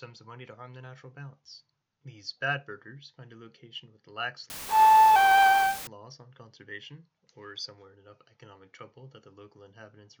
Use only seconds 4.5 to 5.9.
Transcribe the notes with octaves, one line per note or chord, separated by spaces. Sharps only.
A5
G5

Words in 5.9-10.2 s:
laws on conservation, or somewhere in enough economic trouble that the local inhabitants